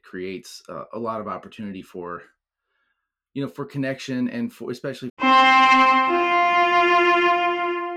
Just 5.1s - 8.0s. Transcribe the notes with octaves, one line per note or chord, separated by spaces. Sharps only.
C4 C5
F4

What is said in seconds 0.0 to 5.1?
creates uh, a lot of opportunity for, you know, for connection and for especially